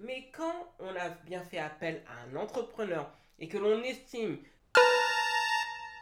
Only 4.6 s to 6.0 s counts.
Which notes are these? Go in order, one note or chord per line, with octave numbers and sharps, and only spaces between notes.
B4 A5 A#5 F6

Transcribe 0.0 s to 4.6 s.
Mais quand on a bien fait appel à un entrepreneur et que l'on estime